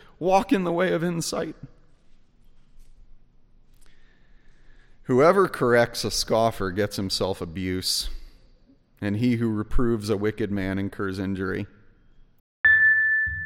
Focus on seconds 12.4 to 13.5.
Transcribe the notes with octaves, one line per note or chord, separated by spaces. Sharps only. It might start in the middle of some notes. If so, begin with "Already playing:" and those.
A6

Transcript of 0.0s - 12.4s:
Walk in the way of insight. Whoever corrects a scoffer gets himself abuse, and he who reproves a wicked man incurs injury.